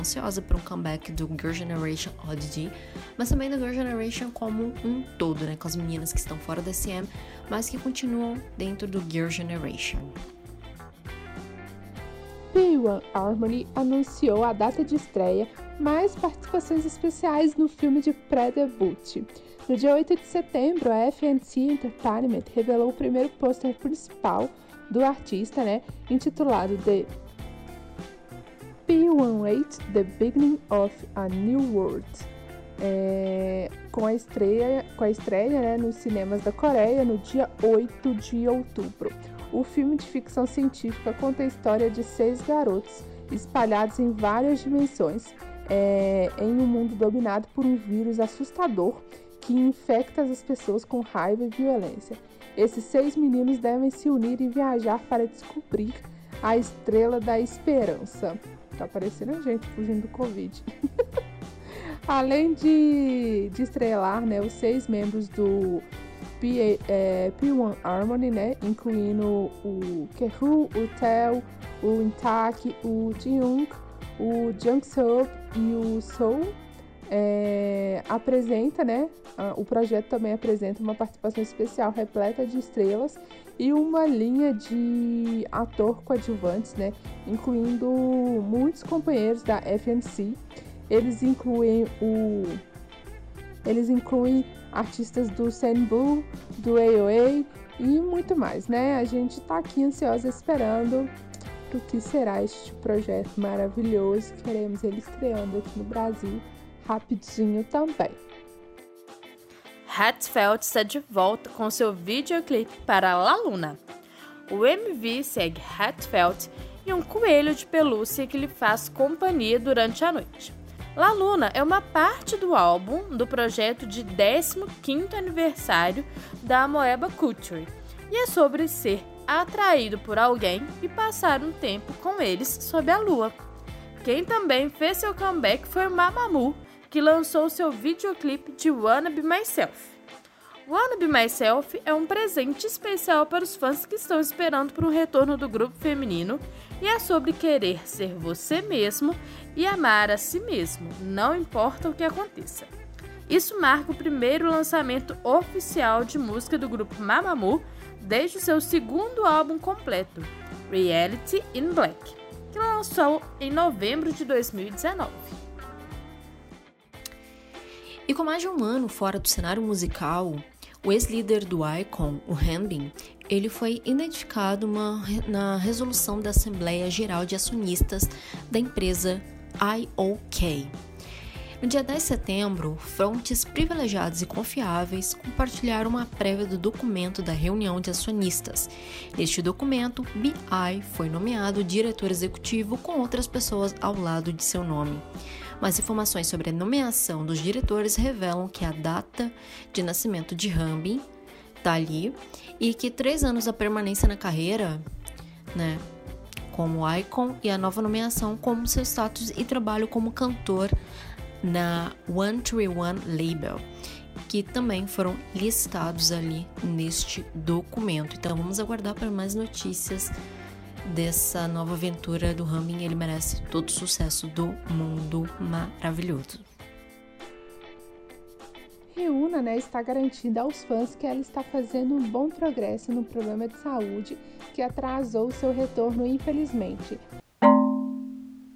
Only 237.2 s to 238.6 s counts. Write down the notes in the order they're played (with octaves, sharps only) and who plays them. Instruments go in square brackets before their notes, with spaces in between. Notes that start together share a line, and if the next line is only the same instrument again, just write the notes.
[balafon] A3 C4 D5 A#5 C6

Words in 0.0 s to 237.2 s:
ansiosa por um comeback do Girl Generation Oddity, mas também do Girl Generation como um todo, né, com as meninas que estão fora da SM, mas que continuam dentro do Girl Generation. P1 Harmony anunciou a data de estreia, mais participações especiais no filme de pré-debut. No dia 8 de setembro, a FNC Entertainment revelou o primeiro pôster principal do artista, né, intitulado The P18 The Beginning of a New World. É, com a estreia, com a estreia né, nos cinemas da Coreia no dia 8 de outubro. O filme de ficção científica conta a história de seis garotos espalhados em várias dimensões é, em um mundo dominado por um vírus assustador que infecta as pessoas com raiva e violência. Esses seis meninos devem se unir e viajar para descobrir a estrela da esperança. Tá parecendo a gente fugindo do Covid. Além de, de estrelar né, os seis membros do P, é, P1 Harmony, né? Incluindo o Kehu, o Tel, o Intak, o Jung, o Jungsook e o Soul. É, apresenta, né? O projeto também apresenta uma participação especial repleta de estrelas e uma linha de ator coadjuvantes, né? Incluindo muitos companheiros da FNC. Eles incluem o eles incluem artistas do Senbu, do AOA e muito mais, né? A gente tá aqui ansiosa esperando o que será este projeto maravilhoso. Queremos ele estreando aqui no Brasil rapidinho também. Hatfeld está de volta com seu videoclipe para La Luna. O MV segue Hatfeld e um coelho de pelúcia que lhe faz companhia durante a noite. La Luna é uma parte do álbum do projeto de 15º aniversário da Moeba Culture e é sobre ser atraído por alguém e passar um tempo com eles sob a lua. Quem também fez seu comeback foi Mamamoo, que lançou seu videoclipe de Wanna Be Myself. Wanna Be Myself é um presente especial para os fãs que estão esperando por um retorno do grupo feminino e é sobre querer ser você mesmo e amar a si mesmo, não importa o que aconteça. Isso marca o primeiro lançamento oficial de música do grupo Mamamoo desde o seu segundo álbum completo, Reality in Black, que lançou em novembro de 2019. E com mais de um ano fora do cenário musical, o ex-líder do ICON, o Hanbin, ele foi identificado uma, na resolução da Assembleia Geral de Acionistas da empresa IOK. No dia 10 de setembro, frontes privilegiados e confiáveis compartilharam uma prévia do documento da reunião de acionistas. Neste documento, BI foi nomeado diretor executivo com outras pessoas ao lado de seu nome mas informações sobre a nomeação dos diretores revelam que a data de nascimento de Rambin tá ali e que três anos da permanência na carreira, né, como icon e a nova nomeação como seu status e trabalho como cantor na 131 Label, que também foram listados ali neste documento. Então vamos aguardar para mais notícias dessa nova aventura do Ramin. Ele merece todo o sucesso do mundo maravilhoso. Riuna né, está garantindo aos fãs que ela está fazendo um bom progresso no problema de saúde que atrasou seu retorno, infelizmente.